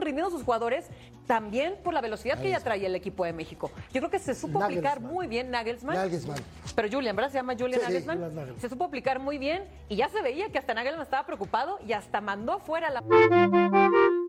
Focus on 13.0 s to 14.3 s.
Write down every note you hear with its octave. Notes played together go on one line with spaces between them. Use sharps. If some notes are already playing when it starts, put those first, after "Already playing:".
Already playing: A2
F4 A4
G3 F4
F4
F4 G4
G4 A#4